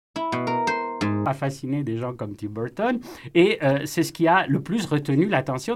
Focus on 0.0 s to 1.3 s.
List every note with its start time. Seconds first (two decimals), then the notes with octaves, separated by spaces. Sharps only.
0.16 E4
0.32 B2
0.47 A#4
0.67 C5
1.01 G#2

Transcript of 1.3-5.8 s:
a fasciné des gens comme Tim Burton et c'est ce qui a le plus retenu l'attention.